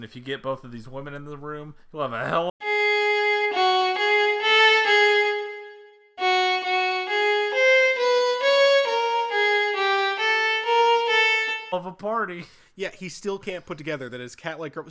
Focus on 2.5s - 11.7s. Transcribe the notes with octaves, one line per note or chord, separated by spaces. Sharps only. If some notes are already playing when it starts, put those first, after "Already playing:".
G#4
F#4
G#4
A4
G#4
F#4
F#4
G#4
C5
B4
C#5
A#4
G#4
G4
A4
A#4
A4